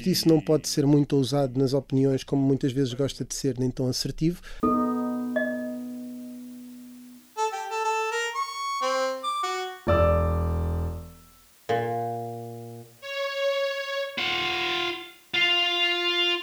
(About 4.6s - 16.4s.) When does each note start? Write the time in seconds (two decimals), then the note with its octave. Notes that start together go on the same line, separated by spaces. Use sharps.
4.63 B3 D#4 A4
5.36 D#5
7.37 A4
7.53 G4
7.71 A4
7.84 A4
8.12 A#4
8.35 C#6
8.82 C4
9.24 D6
9.43 F#4
9.87 E1 D5 E6
11.69 A#2
13.01 C#5
14.18 F4 F#5
15.34 F4 F5